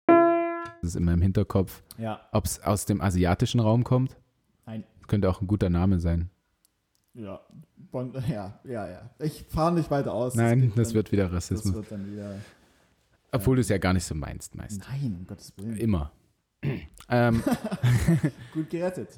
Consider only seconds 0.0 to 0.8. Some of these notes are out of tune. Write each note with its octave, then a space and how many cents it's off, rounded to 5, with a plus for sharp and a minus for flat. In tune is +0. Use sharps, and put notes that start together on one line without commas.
E4 +45